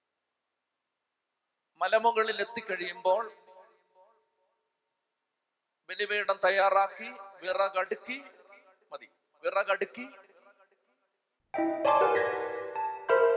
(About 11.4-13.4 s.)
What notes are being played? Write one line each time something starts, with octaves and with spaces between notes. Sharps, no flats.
E4 D#5 E5 G5
C#5 D5 G#5 A5 C6 D6
G4 A#4 B4 F#5 G#5
G#6 A#6 B6
A5
A#4 C5 E5 B5 C6 G6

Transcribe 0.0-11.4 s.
മലമുകളിൽ എത്തിക്കഴിയുമ്പോൾ ബലിപീഠം തയ്യാറാക്കി വിറകടുക്കി മതി വിറകടുക്കി.